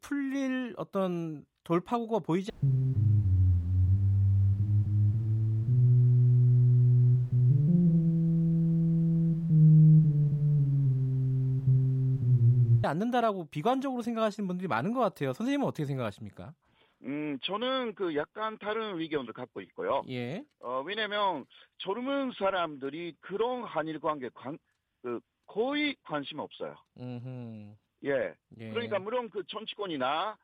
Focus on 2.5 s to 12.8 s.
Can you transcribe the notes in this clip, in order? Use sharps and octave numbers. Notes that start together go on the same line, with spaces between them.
C#3
C3
G#2
F#2
F2
F#2
G2
G#2
G#2
A2
B2
B2
D3
F3
E3
D#3
D3
D3
C#3
C3
C3
B2
A#2
B2
A#2